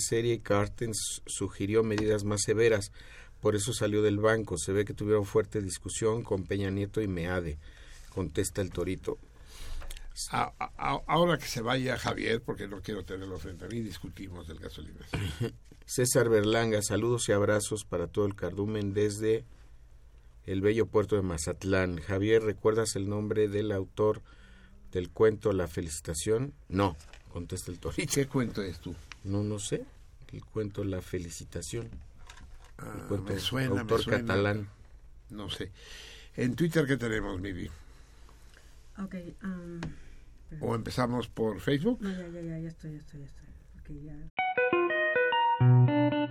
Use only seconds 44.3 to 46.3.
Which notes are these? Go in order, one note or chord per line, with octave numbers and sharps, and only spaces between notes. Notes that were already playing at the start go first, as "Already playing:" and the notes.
F#5
B4
F4
D#5
B4
A#5
B2
D4
D4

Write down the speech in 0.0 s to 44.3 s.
seria y Cartens sugirió medidas más severas. Por eso salió del banco. Se ve que tuvieron fuerte discusión con Peña Nieto y Meade. Contesta el torito. A- a- ahora que se vaya Javier, porque no quiero tenerlo frente a mí, discutimos del gasolina. César Berlanga, saludos y abrazos para todo el cardumen desde el bello puerto de Mazatlán. Javier, ¿recuerdas el nombre del autor del cuento La Felicitación? No, contesta el torito. ¿Qué cuento es tú? No, no sé. El cuento La Felicitación. Ah, El cuento me suena, me autor suena. catalán. No sé. En Twitter, ¿qué tenemos, Miri? Ok, um, ¿O empezamos por Facebook? no, ya, ya, ya, ya estoy, ya estoy, ya estoy. Porque ya,